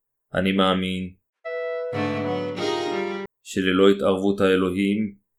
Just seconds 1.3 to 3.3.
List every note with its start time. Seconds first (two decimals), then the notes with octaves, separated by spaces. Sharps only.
1.45 B4 E5
1.92 G#2 D3 A3 E5
2.24 F#3 B3
2.57 D#4 F4 G4 G#4 A#4
2.91 G3